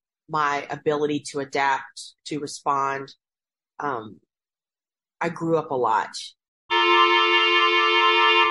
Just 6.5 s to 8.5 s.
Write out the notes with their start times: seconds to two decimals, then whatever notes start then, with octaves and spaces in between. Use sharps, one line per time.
6.70 F4 A4 A#5 C6 D6